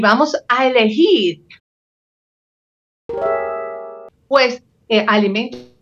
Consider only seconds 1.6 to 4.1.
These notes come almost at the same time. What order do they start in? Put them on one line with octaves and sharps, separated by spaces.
A#4 G4 C#5 E5 G#4